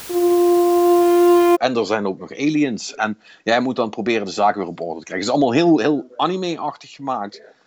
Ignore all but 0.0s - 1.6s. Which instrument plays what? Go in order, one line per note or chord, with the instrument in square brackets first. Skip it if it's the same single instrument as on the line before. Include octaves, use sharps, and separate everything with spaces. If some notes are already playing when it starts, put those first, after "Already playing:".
[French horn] F4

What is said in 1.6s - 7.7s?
En er zijn ook nog aliens. En jij moet dan proberen de zaken weer op orde te krijgen. Het is allemaal heel, heel anime-achtig gemaakt.